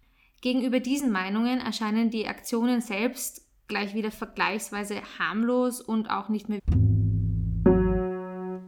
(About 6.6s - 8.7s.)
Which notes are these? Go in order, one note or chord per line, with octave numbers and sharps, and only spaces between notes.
G#1 E2
F#3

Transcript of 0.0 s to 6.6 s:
Gegenüber diesen Meinungen erscheinen die Aktionen selbst gleich wieder vergleichsweise harmlos und auch nicht mehr